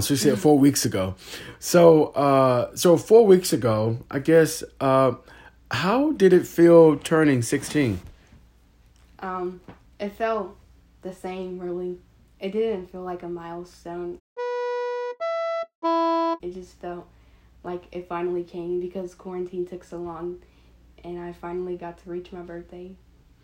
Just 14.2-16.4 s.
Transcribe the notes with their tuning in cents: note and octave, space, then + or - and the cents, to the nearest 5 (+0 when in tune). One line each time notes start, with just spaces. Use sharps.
B4 -20
E5 +15
E4 +10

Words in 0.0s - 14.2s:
So she said four weeks ago. So, uh, so four weeks ago, I guess. Uh, how did it feel turning sixteen? Um, it felt the same. Really, it didn't feel like a milestone.